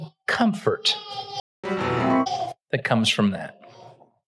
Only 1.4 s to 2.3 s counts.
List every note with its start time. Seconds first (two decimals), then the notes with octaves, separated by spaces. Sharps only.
1.64 F#3 G3 G4 B5
1.77 G#1 F2 B2 E4 A#5 E6
1.97 A#2 F#3 G#3 C4 E5 B5
2.10 A#4 D#5 B5 C#6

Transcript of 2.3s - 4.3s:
that comes from that.